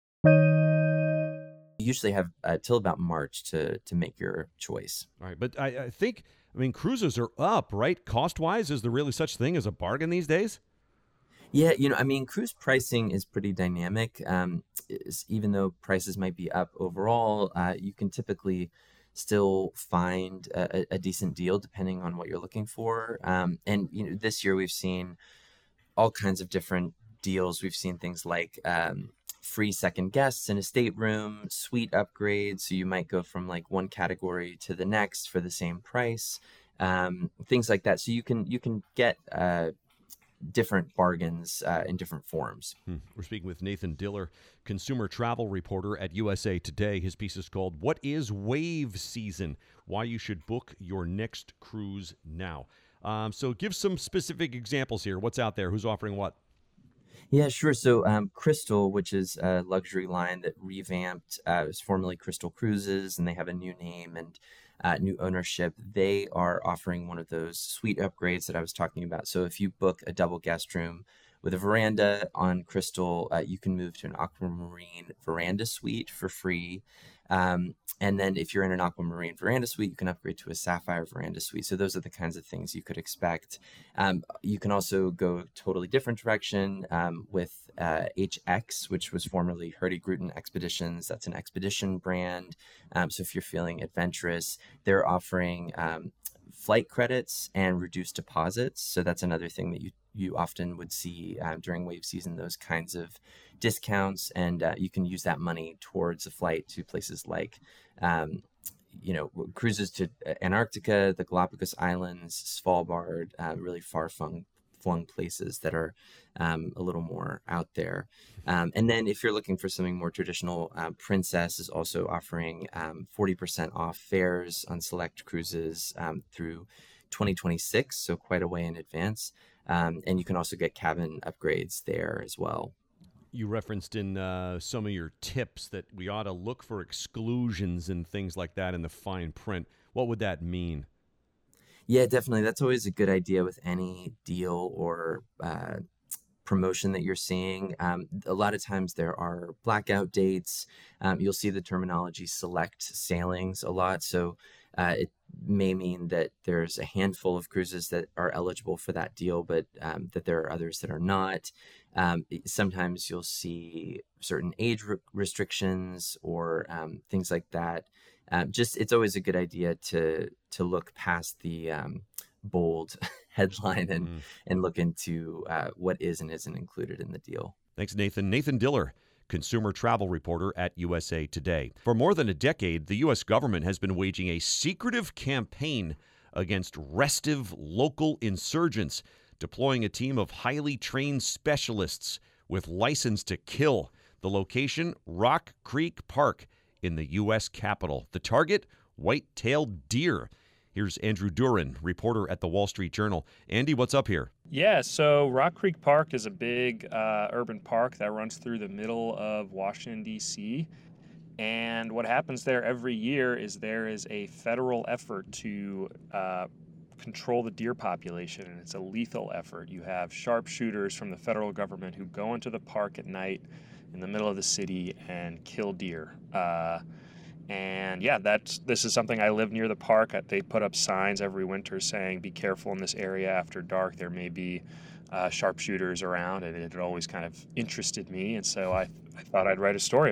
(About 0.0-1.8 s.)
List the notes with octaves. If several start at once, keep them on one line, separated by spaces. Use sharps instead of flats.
D#3 D#4 C#5 D#5 G6 D#7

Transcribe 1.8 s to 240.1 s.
usually have uh, till about March to to make your choice. All right, but I, I think I mean cruises are up, right? Cost wise, is there really such thing as a bargain these days? Yeah, you know, I mean, cruise pricing is pretty dynamic. Um, even though prices might be up overall, uh, you can typically still find a, a, decent deal depending on what you're looking for. Um, and you know, this year we've seen all kinds of different deals. We've seen things like um, free second guests in a stateroom, suite upgrades. So you might go from like one category to the next for the same price. Um, things like that. So you can you can get uh, different bargains uh, in different forms. Hmm. We're speaking with Nathan Diller, consumer travel reporter at USA Today. His piece is called What is Wave Season? Why You Should Book Your Next Cruise Now. Um, so give some specific examples here. What's out there? Who's offering what? Yeah, sure. So, um, Crystal, which is a luxury line that revamped, uh, was formerly Crystal Cruises, and they have a new name and uh, new ownership. They are offering one of those suite upgrades that I was talking about. So, if you book a double guest room with a veranda on Crystal, uh, you can move to an aquamarine veranda suite for free. Um, and then if you're in an aquamarine veranda suite, you can upgrade to a sapphire veranda suite. So those are the kinds of things you could expect. Um, you can also go totally different direction um, with uh, HX, which was formerly Hurtigruten Expeditions. That's an expedition brand. Um, so if you're feeling adventurous, they're offering um, flight credits and reduced deposits. So that's another thing that you you often would see uh, during wave season those kinds of discounts, and uh, you can use that money towards a flight to places like. Um, you know, cruises to Antarctica, the Galapagos Islands, Svalbard, uh, really far flung flung places that are um, a little more out there. Um, and then if you're looking for something more traditional, uh, Princess is also offering um, 40% off fares on select cruises um, through 2026, so quite a way in advance. Um, and you can also get cabin upgrades there as well. You referenced in uh, some of your tips that we ought to look for exclusions and things like that in the fine print. What would that mean? Yeah, definitely. That's always a good idea with any deal or uh, promotion that you're seeing. Um, a lot of times there are blackout dates. Um, you'll see the terminology select sailings a lot. So uh, it may mean that there's a handful of cruises that are eligible for that deal, but um, that there are others that are not. Um, sometimes you'll see certain age re- restrictions or um, things like that. Um, just it's always a good idea to to look past the um, bold headline and mm. and look into uh, what is and isn't included in the deal. Thanks, Nathan. Nathan Diller consumer travel reporter at USA Today. For more than a decade, the U.S. government has been waging a secretive campaign against restive local insurgents, deploying a team of highly trained specialists with license to kill. The location, Rock Creek Park in the U.S. Capital. The target, white tailed deer. Here's Andrew Duehren, reporter at the Wall Street Journal. Andy, what's up here? Yeah, so Rock Creek Park is a big uh, urban park that runs through the middle of Washington, D.C. And what happens there every year is there is a federal effort to uh, control the deer population, and it's a lethal effort. You have sharpshooters from the federal government who go into the park at night in the middle of the city and kill deer. Uh, and yeah, that's this is something I live near the park. They put up signs every winter saying, "Be careful in this area after dark. There may be uh, sharpshooters around," and it always kind of interested me, and so I, I thought I'd write a story